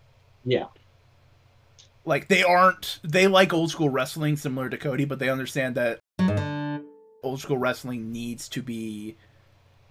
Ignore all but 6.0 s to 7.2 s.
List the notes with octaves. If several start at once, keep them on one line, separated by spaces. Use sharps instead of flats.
F#3
G#2
D3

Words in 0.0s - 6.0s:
Yeah. Like they aren't they like old school wrestling similar to Cody, but they understand that